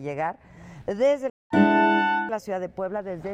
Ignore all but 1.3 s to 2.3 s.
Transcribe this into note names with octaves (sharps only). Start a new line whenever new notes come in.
G#3 D4 E4 F#5 A5